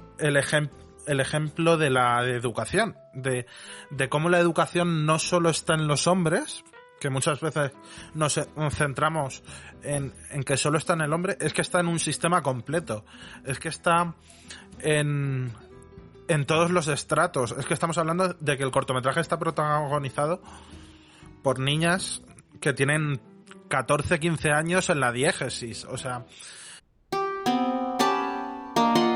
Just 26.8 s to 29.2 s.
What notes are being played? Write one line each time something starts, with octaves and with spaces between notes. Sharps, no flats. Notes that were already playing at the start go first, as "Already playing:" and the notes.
G4
B3 C4
C#4 G4 B4 A5
A#3 D4 D#5
F4 D#5 F#5 C6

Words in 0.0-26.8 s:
el ejemplo el ejemplo de la educación, de, de cómo la educación no solo está en los hombres, que muchas veces nos centramos en, en, que solo está en el hombre, es que está en un sistema completo. Es que está en, en todos los estratos. Es que estamos hablando de que el cortometraje está protagonizado por niñas que tienen 14, 15 años en la diégesis. O sea,